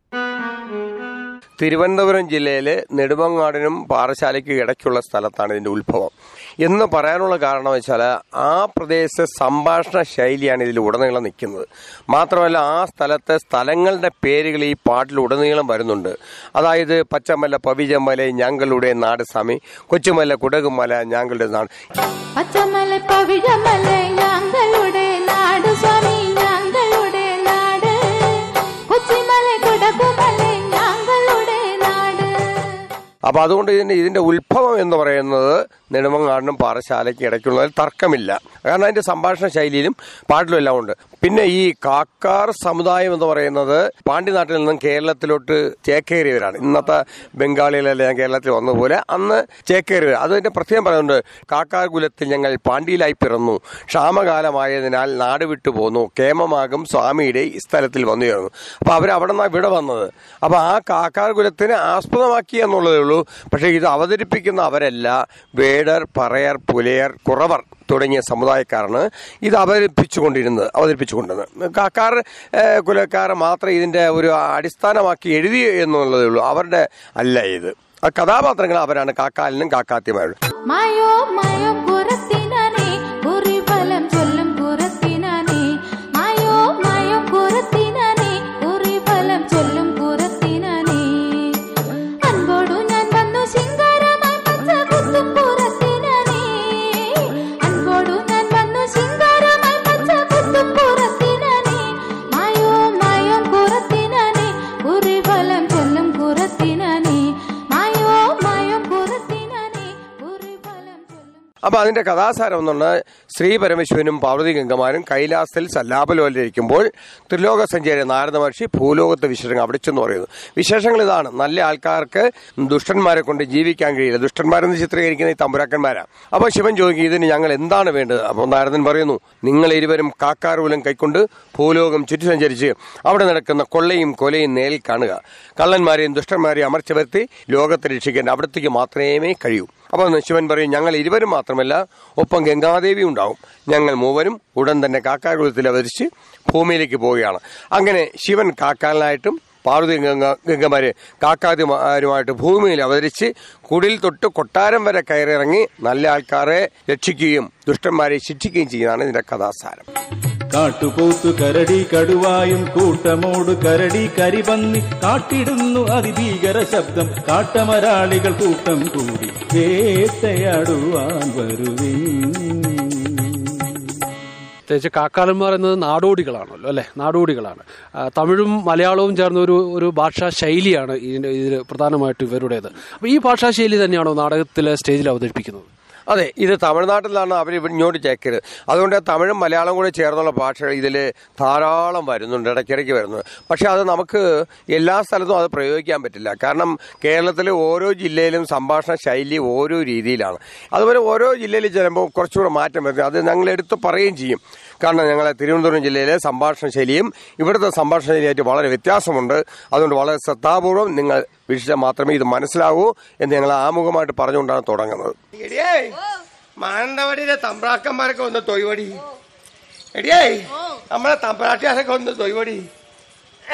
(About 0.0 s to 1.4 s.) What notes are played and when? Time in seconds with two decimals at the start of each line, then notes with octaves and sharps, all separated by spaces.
0.13 B3
0.41 A#3
0.69 G#3
0.99 B3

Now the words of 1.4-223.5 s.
തിരുവനന്തപുരം ജില്ലയിലെ നെടുമങ്ങാടിനും പാറശാലയ്ക്കും ഇടയ്ക്കുള്ള സ്ഥലത്താണ് ഇതിന്റെ ഉത്ഭവം. എന്ന് പറയാനുള്ള കാരണം വെച്ചാൽ ആ പ്രദേശത്തെ സംഭാഷണ ശൈലിയാണ് ഇതിൽ ഉടനീളം നിൽക്കുന്നത്. മാത്രമല്ല ആ സ്ഥലത്തെ സ്ഥലങ്ങളുടെ പേരുകൾ ഈ പാട്ടിൽ ഉടനീളം വരുന്നുണ്ട്. അതായത് പച്ചമല പവിജമല ഞങ്ങളുടെ നാട് സ്വാമി. കൊച്ചുമല കുടകുമല ഞങ്ങളുടെ നാട്. പച്ചമല പവിഴമല ഞങ്ങളുടെ നാട് സ്വാമി. അപ്പൊ അതുകൊണ്ട് ഇതിന്റെ ഇതിന്റെ ഉത്ഭവം എന്ന് പറയുന്നത് നെടുമങ്ങാടിനും പാറശാലയ്ക്ക് ഇടയ്ക്കുള്ളതിൽ തർക്കമില്ല. കാരണം അതിന്റെ സംഭാഷണ ശൈലിയിലും പാട്ടിലും എല്ലാം ഉണ്ട്. പിന്നെ ഈ കാക്കാർ സമുദായം എന്ന് പറയുന്നത് പാണ്ഡ്യനാട്ടിൽ നിന്നും കേരളത്തിലോട്ട് ചേക്കേറിയവരാണ്. ഇന്നത്തെ ബംഗാളികളെല്ലാം കേരളത്തിൽ വന്നതുപോലെ അന്ന് ചേക്കേറിയവർ അതിന്റെ പ്രത്യേകം പറയുന്നുണ്ട്. കാക്കാർ കുലത്തിൽ ഞങ്ങൾ പാണ്ഡ്യയിലായി പിറന്നു. ക്ഷാമകാലമായതിനാൽ നാട് വിട്ടു പോന്നു. കേമമാകും സ്വാമിയുടെ ഈ സ്ഥലത്തിൽ വന്നു ചേർന്നു. അപ്പോൾ അവർ അവിടെ നിന്നാണ് ഇവിടെ വന്നത്. അപ്പോൾ ആ കാക്കാർ കുലത്തിനെ ആസ്പദമാക്കി എന്നുള്ളതേ ഉള്ളൂ. പക്ഷെ ഇത് അവതരിപ്പിക്കുന്ന അവരല്ല. വേടർ പറയർ പുലയർ കുറവർ തുടങ്ങിയ സമുദായക്കാരാണ് ഇത് അവതരിപ്പിച്ചുകൊണ്ടിരുന്നത് അവതരിപ്പിച്ചുകൊണ്ടിരുന്നത് കാക്കാർ കുലക്കാർ മാത്രം ഇതിന്റെ ഒരു അടിസ്ഥാനമാക്കി എഴുതി എന്നുള്ളതേ ഉള്ളൂ. അവരുടെ അല്ല ഇത്. ആ കഥാപാത്രങ്ങൾ അവരാണ് കാക്കാലിനും കാക്കാത്തിമാരും. ചൊല്ലും ചൊല്ലും അപ്പൊ അതിന്റെ കഥാസാരം എന്ന് പറഞ്ഞാൽ ശ്രീ പരമേശ്വരനും പാർവതി ഗംഗമാരും കൈലാസത്തിൽ സല്ലാപലോലിരിക്കുമ്പോൾ ത്രിലോക സഞ്ചാരി നാരദ മഹർഷി ഭൂലോകത്തെ വിശേഷങ്ങൾ അവിടെ ചെന്ന് പറയുന്നു. വിശേഷങ്ങൾ ഇതാണ്. നല്ല ആൾക്കാർക്ക് ദുഷ്ടന്മാരെ കൊണ്ട് ജീവിക്കാൻ കഴിയില്ല. ദുഷ്ടന്മാരെന്ന് ചിത്രീകരിക്കുന്ന ഈ തമ്പുരാക്കന്മാരാണ് അപ്പൊ ശിവൻ ചോദിക്കും ഇതിന് ഞങ്ങൾ എന്താണ് വേണ്ടത്? അപ്പോൾ നാരദൻ പറയുന്നു നിങ്ങൾ ഇരുവരും കാക്കാരൂലം കൈക്കൊണ്ട് ഭൂലോകം ചുറ്റി സഞ്ചരിച്ച് അവിടെ നടക്കുന്ന കൊള്ളയും കൊലയും നേരിൽ കാണുക. കള്ളന്മാരെയും ദുഷ്ടന്മാരെയും അമർച്ച വരുത്തി ലോകത്തെ രക്ഷിക്കാൻ അവിടത്തേക്ക് മാത്രമേ കഴിയൂ. അപ്പൊ ശിവൻ പറയും ഞങ്ങൾ ഇരുവരും മാത്രമല്ല ഒപ്പം ഗംഗാദേവി ഉണ്ടാവും. ഞങ്ങൾ മൂവരും ഉടൻ തന്നെ കാക്കാകുലത്തിൽ അവതരിച്ച് ഭൂമിയിലേക്ക് പോവുകയാണ്. അങ്ങനെ ശിവൻ കാക്കാലിനായിട്ടും പാർവതി ഗംഗ ഗംഗമാര് കാക്കാതിമാരുമായിട്ട് ഭൂമിയിൽ അവതരിച്ച് കുടിൽ തൊട്ട് കൊട്ടാരം വരെ കയറിയിറങ്ങി നല്ല ആൾക്കാരെ രക്ഷിക്കുകയും ദുഷ്ടന്മാരെ ശിക്ഷിക്കുകയും ചെയ്യുന്നതാണ് ഇതിന്റെ കഥാസാരം. കാട്ടുപോത്തു കരടി കടുവായും കൂട്ടമോട് കരടി കരിപന്നി കാട്ടിടുന്നു അതിഭീകര ശബ്ദം. കാട്ടമരാളികൾ കൂട്ടം കൂടി വേട്ടയാടുവാൻ വരുവിൻ പ്രത്യേകിച്ച് കാക്കാലന്മാർ എന്നത് നാടോടികളാണല്ലോ അല്ലെ? നാടോടികളാണ്. തമിഴും മലയാളവും ചേർന്ന ഒരു ഒരു ഭാഷാ ശൈലിയാണ് ഇതിന്റെ ഇതിൽ പ്രധാനമായിട്ടും ഇവരുടേത്. അപ്പൊ ഈ ഭാഷാ ശൈലി തന്നെയാണോ നാടകത്തിലെ സ്റ്റേജിൽ അവതരിപ്പിക്കുന്നത്? അതെ ഇത് തമിഴ്നാട്ടിലാണ് അവർ ഇങ്ങോട്ട് ചേക്കരുത് അതുകൊണ്ട് തമിഴും മലയാളം കൂടെ ചേർന്നുള്ള ഭാഷകൾ ഇതിൽ ധാരാളം വരുന്നുണ്ട് ഇടയ്ക്കിടയ്ക്ക് വരുന്നുണ്ട്. പക്ഷേ അത് നമുക്ക് എല്ലാ സ്ഥലത്തും അത് പ്രയോഗിക്കാൻ പറ്റില്ല. കാരണം കേരളത്തിലെ ഓരോ ജില്ലയിലും സംഭാഷണ ശൈലി ഓരോ രീതിയിലാണ്. അതുപോലെ ഓരോ ജില്ലയിൽ ചെല്ലുമ്പോൾ കുറച്ചുകൂടെ മാറ്റം വരുന്നത് അത് ഞങ്ങൾ എടുത്ത് പറയുകയും ചെയ്യും. കാരണം ഞങ്ങളെ തിരുവനന്തപുരം ജില്ലയിലെ സംഭാഷണ ശൈലിയും ഇവിടുത്തെ സംഭാഷണ ശൈലിയായിട്ട് വളരെ വ്യത്യാസമുണ്ട്. അതുകൊണ്ട് വളരെ ശ്രദ്ധാപൂർവം നിങ്ങൾ വീക്ഷിച്ചാൽ മാത്രമേ ഇത് മനസ്സിലാവൂ എന്ന് ഞങ്ങൾ ആമുഖമായിട്ട് പറഞ്ഞുകൊണ്ടാണ് തുടങ്ങുന്നത്. മാനന്തവാടിയിലെ തമ്പ്രാക്കന്മാരൊക്കെ ഒന്ന് തൊയ്വടി എടിയേ നമ്മളെ തമ്പ്രാട്ടിയാരൊക്കെ ഒന്ന് തൊയ്വടി